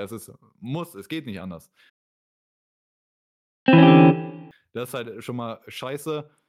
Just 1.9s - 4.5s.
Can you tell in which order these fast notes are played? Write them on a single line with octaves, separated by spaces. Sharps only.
C4 E3 C#4 G4 D3